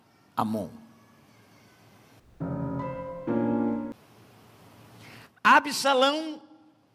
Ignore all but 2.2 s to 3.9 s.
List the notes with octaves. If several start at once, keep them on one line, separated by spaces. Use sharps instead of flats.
F1 C#3
C5 B5
A#2 A#3 C#4 D4